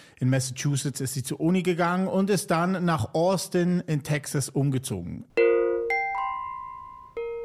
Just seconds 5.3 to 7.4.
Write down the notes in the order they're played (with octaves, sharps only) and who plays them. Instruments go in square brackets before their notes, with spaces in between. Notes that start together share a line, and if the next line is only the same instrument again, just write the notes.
[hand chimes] F4 C5 [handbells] A#4
[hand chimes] G5 [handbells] C7
[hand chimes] B5 C6
A#4